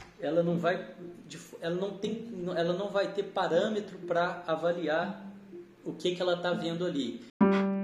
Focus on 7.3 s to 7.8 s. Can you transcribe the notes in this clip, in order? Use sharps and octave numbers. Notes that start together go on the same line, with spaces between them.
G3